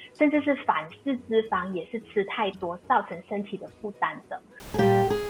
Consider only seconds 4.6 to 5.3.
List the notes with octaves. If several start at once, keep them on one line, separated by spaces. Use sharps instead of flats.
G#4
A#2 G3 G4
G#4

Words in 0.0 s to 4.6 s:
甚至是反式脂肪也是吃太多，造成身体的负担的。